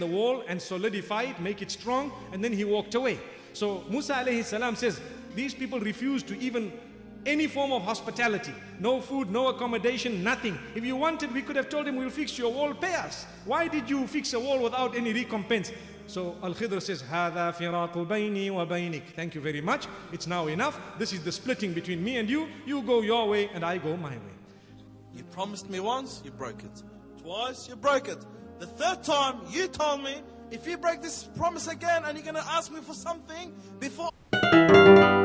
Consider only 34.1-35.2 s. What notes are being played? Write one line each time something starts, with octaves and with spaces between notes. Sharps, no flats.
F#5
F5
E3 E5
G2
F5
G3
F5
B3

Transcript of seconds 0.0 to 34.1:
the wall and solidify it, make it strong, and then he walked away. So Musa alayhi salam says, These people refuse to even any form of hospitality. No food, no accommodation, nothing. If you wanted, we could have told him, We'll fix your wall, pay us. Why did you fix a wall without any recompense? So Al Khidr says, هذا فراق بيني وبينك. Thank you very much. It's now enough. This is the splitting between me and you. You go your way and I go my way. You promised me once, you broke it. Twice, you broke it. The third time, you told me, if you break this promise again and you're going to ask me for something before